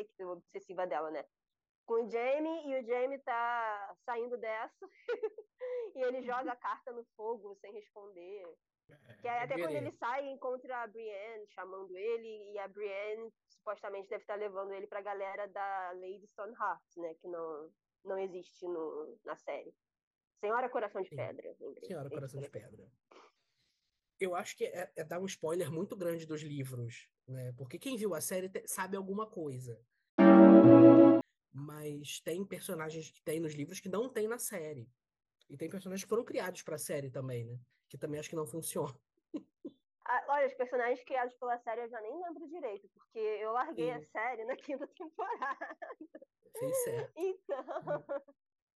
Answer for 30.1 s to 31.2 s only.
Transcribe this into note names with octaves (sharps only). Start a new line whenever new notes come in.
G3 A#3 C#4 E4
B2 C#4 E4
E4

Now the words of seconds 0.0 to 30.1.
obsessiva dela, né? Com o Jamie, e o Jamie tá saindo dessa, e ele joga a carta no fogo sem responder. Que é, até quando ele sai encontra a Brienne chamando ele e a Brienne supostamente deve estar levando ele para a galera da Lady Stoneheart, né, que não não existe no, na série. Senhora Coração de Sim. Pedra. lembrei. Senhora Coração de Pedra. Eu acho que é, é dar um spoiler muito grande dos livros, né? Porque quem viu a série sabe alguma coisa.